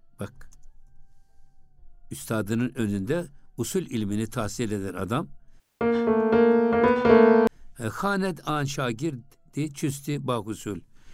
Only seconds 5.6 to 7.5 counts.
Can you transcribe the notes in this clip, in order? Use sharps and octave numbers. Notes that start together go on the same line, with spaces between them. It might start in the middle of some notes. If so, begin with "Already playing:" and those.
A#3
A3
A#3
A#3
B3
A#3
A3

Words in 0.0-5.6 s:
bak üstadının önünde usul ilmini tahsil eden adam